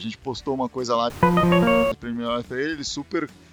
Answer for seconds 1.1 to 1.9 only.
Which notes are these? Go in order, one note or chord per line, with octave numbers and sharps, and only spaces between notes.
F3 B4
D#5
F3
C#5
A#3 C#5